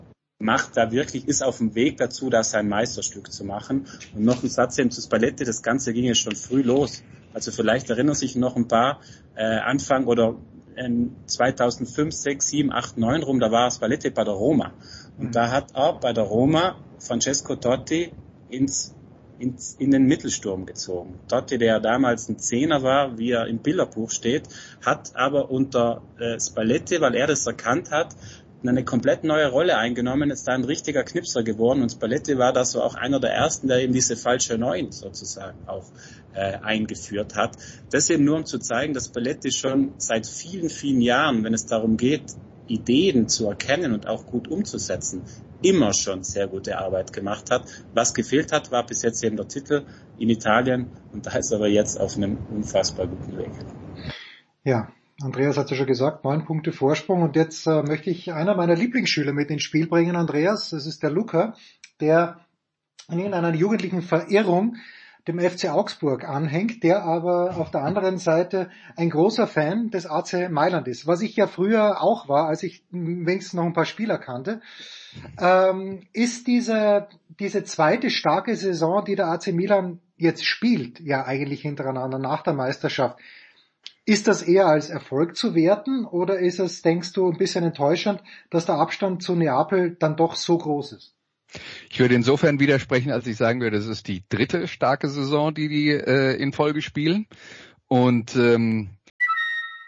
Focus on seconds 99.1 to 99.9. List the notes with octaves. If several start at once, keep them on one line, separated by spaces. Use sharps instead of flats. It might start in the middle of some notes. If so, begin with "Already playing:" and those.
B6
E6
A#6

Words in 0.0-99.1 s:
macht da wirklich, ist auf dem Weg dazu, da sein Meisterstück zu machen. Und noch ein Satz eben zu Spalletti, das Ganze ging ja schon früh los. Also vielleicht erinnern sich noch ein paar, äh, Anfang oder in 2005, 6, 7, 8, 9 rum, da war Spalletti bei der Roma. Und mhm. da hat er bei der Roma Francesco Totti ins in, in den Mittelsturm gezogen. Totti, der damals ein Zehner war, wie er im Bilderbuch steht, hat aber unter äh, Spalletti, weil er das erkannt hat, eine komplett neue Rolle eingenommen, ist da ein richtiger Knipser geworden und Spalletti war da so auch einer der ersten, der eben diese falsche Neun sozusagen auch äh, eingeführt hat. Das eben nur um zu zeigen, dass Spalletti schon seit vielen, vielen Jahren, wenn es darum geht, Ideen zu erkennen und auch gut umzusetzen, immer schon sehr gute Arbeit gemacht hat. Was gefehlt hat, war bis jetzt eben der Titel in Italien und da ist er aber jetzt auf einem unfassbar guten Weg. Ja, Andreas hat ja schon gesagt, neun Punkte Vorsprung und jetzt äh, möchte ich einer meiner Lieblingsschüler mit ins Spiel bringen, Andreas. Das ist der Luca, der in einer jugendlichen Verirrung dem FC Augsburg anhängt, der aber auf der anderen Seite ein großer Fan des AC Mailand ist, was ich ja früher auch war, als ich wenigstens noch ein paar Spieler kannte. Ähm, ist diese, diese zweite starke Saison, die der AC Milan jetzt spielt, ja eigentlich hintereinander nach der Meisterschaft, ist das eher als Erfolg zu werten oder ist es, denkst du, ein bisschen enttäuschend, dass der Abstand zu Neapel dann doch so groß ist? Ich würde insofern widersprechen, als ich sagen würde, es ist die dritte starke Saison, die die äh, in Folge spielen. Und ähm,